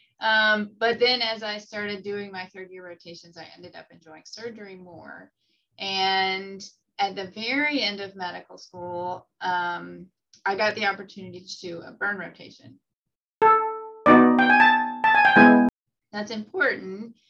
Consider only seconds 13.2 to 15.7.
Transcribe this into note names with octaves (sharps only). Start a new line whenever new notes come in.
A4
B3 D#4 F#4 D5
G5
G#5
A5
A5
G#5
G5
G#3 B3 E4 G#5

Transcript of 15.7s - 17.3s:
That's important